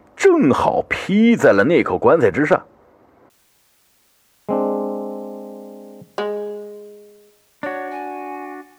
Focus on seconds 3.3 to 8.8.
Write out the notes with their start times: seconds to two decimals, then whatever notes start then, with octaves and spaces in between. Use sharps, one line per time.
4.49 G#3 C4 D4
6.18 G#3
7.63 D4 F#4 C#5
7.91 G#5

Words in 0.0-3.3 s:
正好劈在了那口棺材之上。